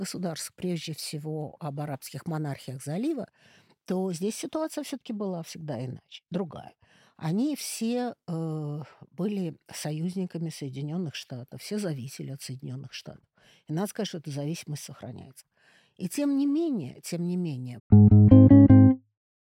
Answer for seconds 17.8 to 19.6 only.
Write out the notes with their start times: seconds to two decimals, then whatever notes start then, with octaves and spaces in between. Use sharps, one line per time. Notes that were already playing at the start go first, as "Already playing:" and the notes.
17.92 G#2
18.11 G#2
18.31 G#2 C4
18.50 G#2 C#4
18.69 G#2 C4